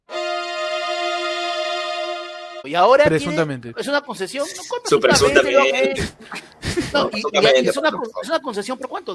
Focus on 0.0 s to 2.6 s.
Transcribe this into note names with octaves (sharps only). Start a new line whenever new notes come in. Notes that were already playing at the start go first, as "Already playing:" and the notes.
F4 D#5 F5